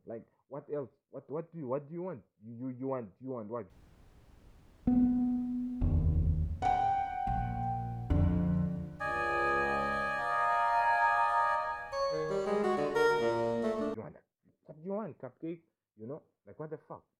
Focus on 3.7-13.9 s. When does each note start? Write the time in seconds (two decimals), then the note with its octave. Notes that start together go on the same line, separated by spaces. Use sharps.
4.87 B3
5.81 F1 D#2
6.62 F#5 G5
7.27 A#1
8.10 F2 D3
9.00 C#2 D5 D#5 G#5
10.18 B4 F5 A#5
11.92 C#5
12.12 D#3
12.30 G3
12.46 G#3
12.63 F#4
12.77 D3
12.95 A#4
13.21 A#2
13.63 A3
13.80 D4